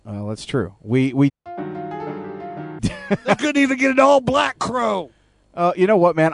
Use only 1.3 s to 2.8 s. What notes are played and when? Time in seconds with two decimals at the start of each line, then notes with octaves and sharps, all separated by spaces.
1.46 F4
1.58 G2 D#3 F#3 F#4
1.75 F4
1.91 G#4
2.00 A4
2.07 G2 D#3 F#3 G#4
2.24 G4
2.40 F4
2.57 D#3 F#3